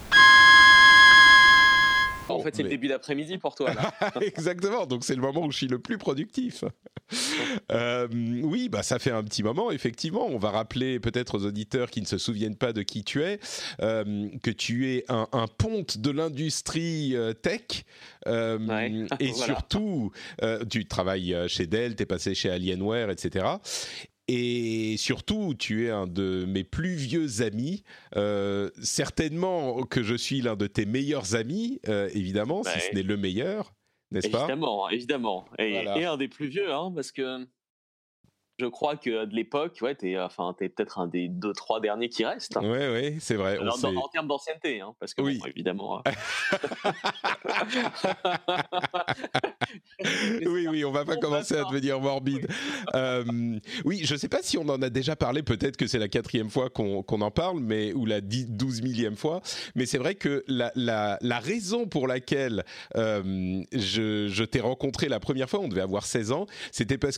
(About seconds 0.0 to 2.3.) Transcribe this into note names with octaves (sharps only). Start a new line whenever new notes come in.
C6 G#6